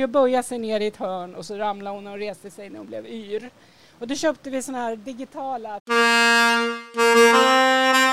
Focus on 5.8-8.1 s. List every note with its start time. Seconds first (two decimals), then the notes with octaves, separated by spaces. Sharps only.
5.90 A#3
6.97 A#3
7.15 A#3
7.33 C4
7.93 C4